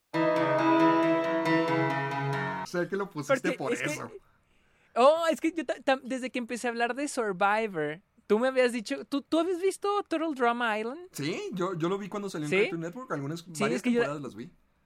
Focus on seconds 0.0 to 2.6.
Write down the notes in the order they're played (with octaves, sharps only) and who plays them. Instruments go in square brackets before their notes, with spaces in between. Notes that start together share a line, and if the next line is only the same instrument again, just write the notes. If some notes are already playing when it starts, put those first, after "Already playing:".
[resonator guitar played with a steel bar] E3 [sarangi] D#4
[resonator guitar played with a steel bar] C#3
[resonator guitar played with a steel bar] G#3 [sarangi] E4
[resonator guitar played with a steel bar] E3
E3
F#2
E3
C#3
C#3
C#3
F#2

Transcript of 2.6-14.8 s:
Sé que lo pusiste Porque por es que- eso. Oh, es que yo desde que empecé a hablar de Survivor, tú me habías dicho, ¿tú, tú habías visto Total Drama Island? Sí, yo, yo lo vi cuando salió en ¿Sí? Cartoon Network. Algunas, varias es que yo- temporadas las vi.